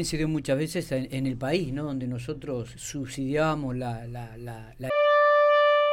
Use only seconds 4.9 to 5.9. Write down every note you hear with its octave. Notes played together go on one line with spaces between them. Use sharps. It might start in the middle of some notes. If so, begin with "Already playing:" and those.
Already playing: D5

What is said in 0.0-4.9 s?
se dio muchas veces en, el país, ¿no? Donde nosotros subsidiábamos la, la, la,